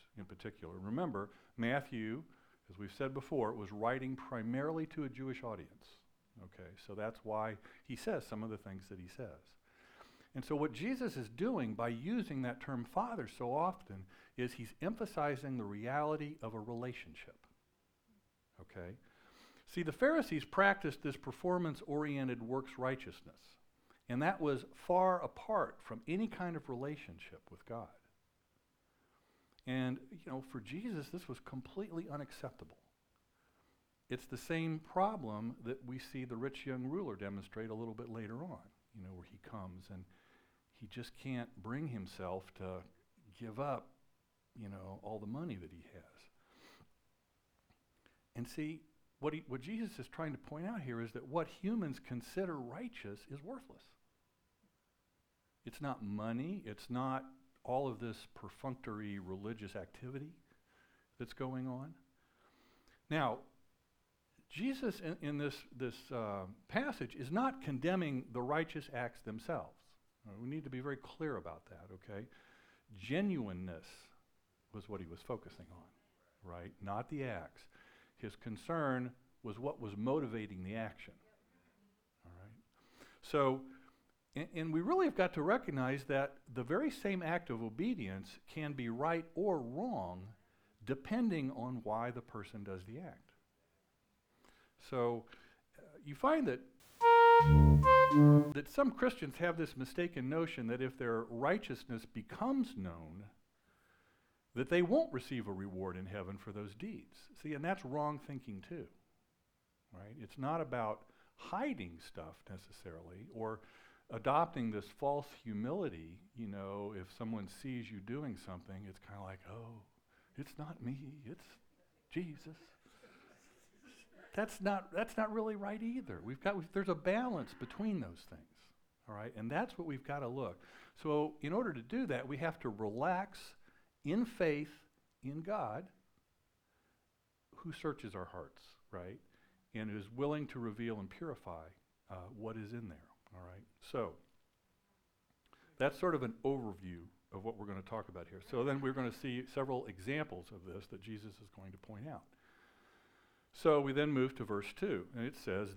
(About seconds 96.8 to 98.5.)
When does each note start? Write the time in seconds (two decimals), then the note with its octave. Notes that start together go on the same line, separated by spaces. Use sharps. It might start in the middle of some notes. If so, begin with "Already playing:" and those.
97.03 A#4
97.42 D2
97.84 C5
98.13 D3